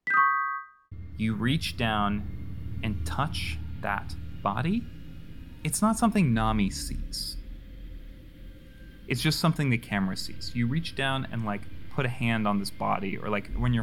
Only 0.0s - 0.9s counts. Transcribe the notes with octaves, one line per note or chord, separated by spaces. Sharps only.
C#6 D#6 G6 B6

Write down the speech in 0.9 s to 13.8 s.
You reach down and touch that body. It's not something Nammi sees. It's just something the camera sees. You reach down and like put a hand on this body or like run your